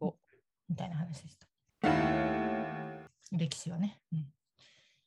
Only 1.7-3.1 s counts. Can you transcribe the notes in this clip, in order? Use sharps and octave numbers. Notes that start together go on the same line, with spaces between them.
D#2 A3 D#4 E4 F5 F#5